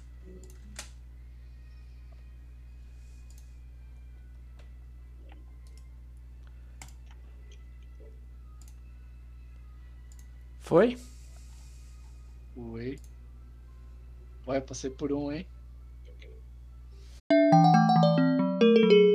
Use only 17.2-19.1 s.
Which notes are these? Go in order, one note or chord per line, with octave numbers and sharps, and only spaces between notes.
D4 E5
E3 G5
F#5
A3 G5
F#5
E3
D5
C4
F#3
A3 A#4
A4
F#3
G#4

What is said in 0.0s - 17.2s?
Foi? Foi. Vai, passei por um, hein?